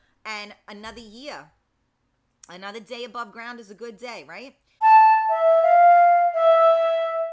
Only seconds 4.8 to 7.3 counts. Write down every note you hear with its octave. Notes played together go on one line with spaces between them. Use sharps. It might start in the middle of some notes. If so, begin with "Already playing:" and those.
A5
E5
F5
E5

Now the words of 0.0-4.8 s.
and another year. Another day above ground is a good day, right?